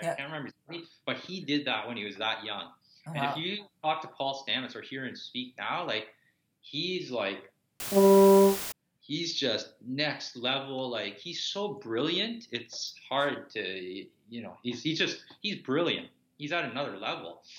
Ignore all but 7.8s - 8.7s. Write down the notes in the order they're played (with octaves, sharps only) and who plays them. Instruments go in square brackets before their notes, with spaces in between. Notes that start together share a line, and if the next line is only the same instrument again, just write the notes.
[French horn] G3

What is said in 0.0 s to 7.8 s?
Yeah. I can't remember, but he did that when he was that young. Oh, and wow. if you talk to Paul Stamets or hear him speak now, like he's like